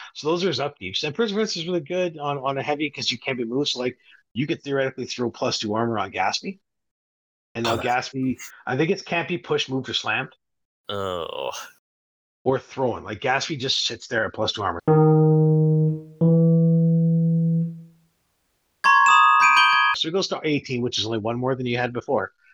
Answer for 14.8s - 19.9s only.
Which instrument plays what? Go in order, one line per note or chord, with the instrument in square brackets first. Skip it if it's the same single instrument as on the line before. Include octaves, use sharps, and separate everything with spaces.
[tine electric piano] D#3
E3
[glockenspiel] A#5 C6 C#6 G#6
B5 D#6 E7
B5 G6 D7 D#7
B5 G6 D7 G7
G#6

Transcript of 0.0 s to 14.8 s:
So those are his upkeeps, and perseverance is really good on on a heavy because you can't be moved. So like you could theoretically throw plus two armor on Gatsby, and now Oh, that's- Gatsby, I think it's can't be pushed, moved, or slammed. Oh, Or thrown. Like Gatsby just sits there at plus two armor.